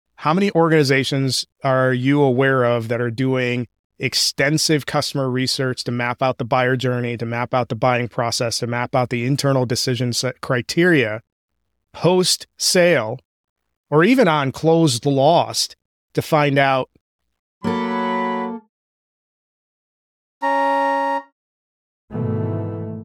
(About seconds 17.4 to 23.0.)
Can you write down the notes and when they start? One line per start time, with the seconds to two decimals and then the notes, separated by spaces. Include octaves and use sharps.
17.64 F#3 A#3 A4 B5
20.42 C#4 A#5
22.12 G#2 B2 D#3 E3 A3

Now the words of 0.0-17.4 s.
How many organizations are you aware of that are doing extensive customer research to map out the buyer journey, to map out the buying process, to map out the internal decision set criteria post sale or even on closed lost to find out